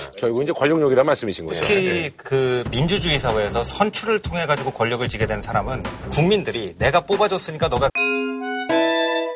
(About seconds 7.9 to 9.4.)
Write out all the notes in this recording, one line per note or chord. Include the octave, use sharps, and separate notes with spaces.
C4 G#4 F5
F#5
E4 B4 D#5 A5